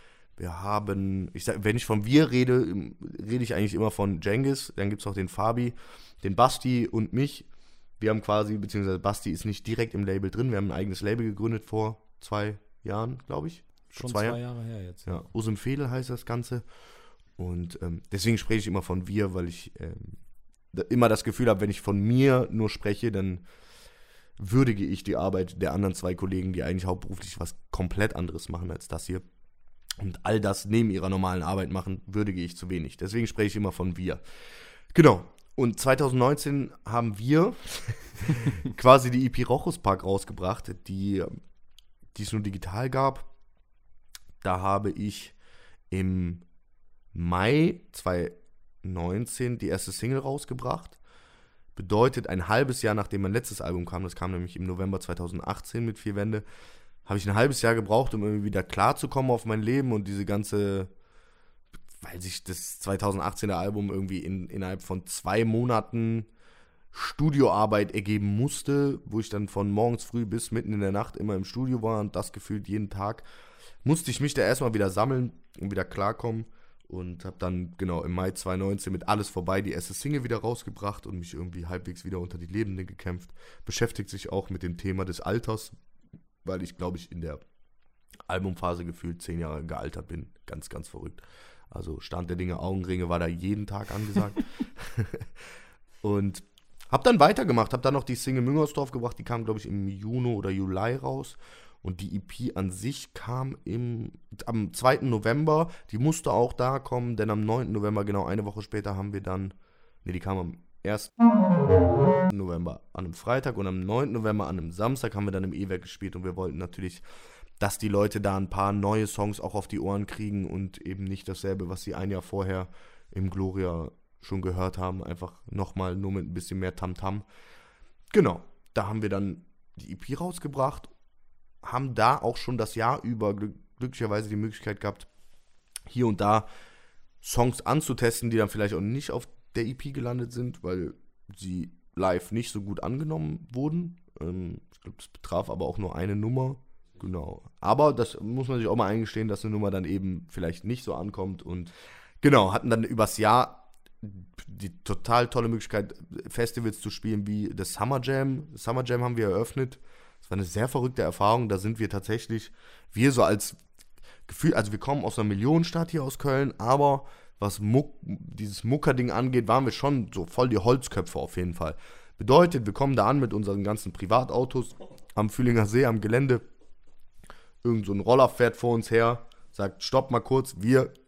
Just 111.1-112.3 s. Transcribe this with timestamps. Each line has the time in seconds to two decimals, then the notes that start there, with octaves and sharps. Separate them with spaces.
111.19 A#3
111.29 G#3
111.38 F#3
111.48 F3
111.57 C#3
111.67 F#2
111.76 F2
111.86 A#2
111.96 C#3
112.05 F#3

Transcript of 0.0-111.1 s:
Wir haben, ich sag, wenn ich von wir rede, rede ich eigentlich immer von Jengis, dann gibt es auch den Fabi, den Basti und mich. Wir haben quasi, beziehungsweise Basti ist nicht direkt im Label drin, wir haben ein eigenes Label gegründet vor zwei Jahren, glaube ich. Schon zwei zwei? Jahre her jetzt. Ja, Usum Fedel heißt das Ganze. Und ähm, deswegen spreche ich immer von wir, weil ich ähm, da immer das Gefühl habe, wenn ich von mir nur spreche, dann würdige ich die Arbeit der anderen zwei Kollegen, die eigentlich hauptberuflich was komplett anderes machen als das hier. Und all das neben ihrer normalen Arbeit machen, würdige ich zu wenig. Deswegen spreche ich immer von wir. Genau. Und 2019 haben wir quasi die EP Rochus Park rausgebracht, die, die es nur digital gab. Da habe ich im Mai 2019 die erste Single rausgebracht. Bedeutet, ein halbes Jahr nachdem mein letztes Album kam, das kam nämlich im November 2018 mit Vier Wände, habe ich ein halbes Jahr gebraucht, um irgendwie wieder klarzukommen auf mein Leben und diese ganze, weil sich das 2018er Album irgendwie in, innerhalb von zwei Monaten Studioarbeit ergeben musste, wo ich dann von morgens früh bis mitten in der Nacht immer im Studio war und das gefühlt jeden Tag, musste ich mich da erstmal wieder sammeln und wieder klarkommen und habe dann genau im Mai 2019 mit Alles vorbei die erste Single wieder rausgebracht und mich irgendwie halbwegs wieder unter die Lebenden gekämpft. Beschäftigt sich auch mit dem Thema des Alters, weil ich glaube ich in der Albumphase gefühlt zehn Jahre gealtert bin. Ganz, ganz verrückt. Also Stand der Dinge, Augenringe war da jeden Tag angesagt. und hab dann weitergemacht, hab dann noch die Single Müngersdorf gebracht, die kam glaube ich im Juni oder Juli raus. Und die EP an sich kam im, am 2. November. Die musste auch da kommen, denn am 9. November, genau eine Woche später, haben wir dann. Ne, die kam am 1.